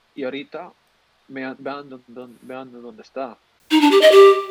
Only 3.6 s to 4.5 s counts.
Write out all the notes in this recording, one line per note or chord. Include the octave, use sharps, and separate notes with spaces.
D#4
D4
G4
D#5
G4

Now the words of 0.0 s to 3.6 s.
Y ahorita vean, vean, dónde está.